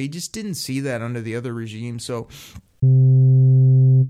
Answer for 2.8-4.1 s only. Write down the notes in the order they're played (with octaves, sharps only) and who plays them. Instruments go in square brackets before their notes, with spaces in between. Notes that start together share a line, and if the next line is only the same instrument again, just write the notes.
[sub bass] C3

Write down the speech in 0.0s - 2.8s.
You just didn't see that under the other regime. So